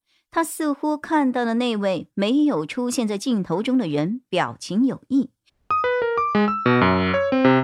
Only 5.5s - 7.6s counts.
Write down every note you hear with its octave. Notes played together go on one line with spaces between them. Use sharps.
D#6
B4
A#4
D6
G#3
E6
B2
F#2
C#5
C4
C3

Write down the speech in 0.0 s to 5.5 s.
他似乎看到了那位没有出现在镜头中的人表情有异，